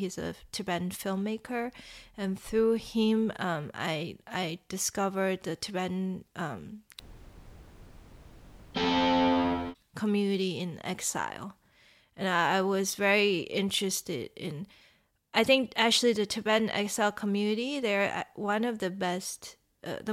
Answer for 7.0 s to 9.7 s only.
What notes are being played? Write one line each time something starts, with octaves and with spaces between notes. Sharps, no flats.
C4 A4